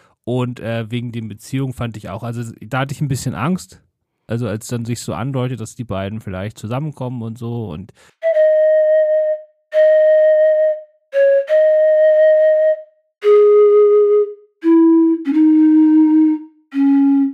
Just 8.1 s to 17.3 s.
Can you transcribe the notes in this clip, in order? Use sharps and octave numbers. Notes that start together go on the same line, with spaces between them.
E5
D#5
D#5
C#5
D#5
G#4
E4
C#4
D#4
C#4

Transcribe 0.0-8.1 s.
Und äh, wegen den Beziehungen fand ich auch, also da hatte ich ein bisschen Angst, also als dann sich so andeutet, dass die beiden vielleicht zusammenkommen und so und